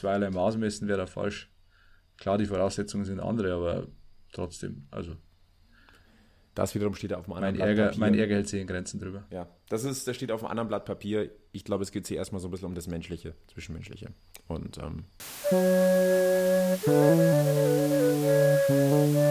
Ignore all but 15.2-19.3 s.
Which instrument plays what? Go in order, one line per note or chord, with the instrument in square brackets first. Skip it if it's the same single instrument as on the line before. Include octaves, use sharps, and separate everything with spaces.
[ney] D5
[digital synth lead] F#3 [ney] C#5
[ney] A4
[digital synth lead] D3 [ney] B4
[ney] C#5
[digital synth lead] E3
[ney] C#5
[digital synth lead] D3 [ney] D5
[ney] C#5
C#5
B4
C#5
C#5
B4
C#5
[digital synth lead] C#3
D3
[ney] D5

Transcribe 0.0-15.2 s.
zweierlei Maß messen wäre da falsch. Klar, die Voraussetzungen sind andere, aber trotzdem, also. Das wiederum steht auf dem anderen mein Blatt Ärger, Papier. Mein Ärger hält sich in Grenzen drüber. Ja, das ist, das steht auf einem anderen Blatt Papier. Ich glaube, es geht hier erstmal so ein bisschen um das Menschliche, Zwischenmenschliche. Und ähm,